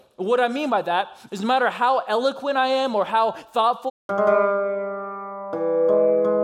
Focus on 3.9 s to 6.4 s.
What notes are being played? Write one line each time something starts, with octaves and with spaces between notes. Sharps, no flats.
G3
G#3
G3
E3
G#3
G#3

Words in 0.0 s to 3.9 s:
What I mean by that is no matter how eloquent I am, or how thoughtful,